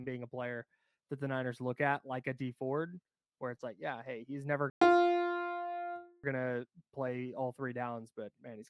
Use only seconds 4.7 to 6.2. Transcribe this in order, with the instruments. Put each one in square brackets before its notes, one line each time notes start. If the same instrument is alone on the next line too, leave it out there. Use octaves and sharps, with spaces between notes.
[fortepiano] F4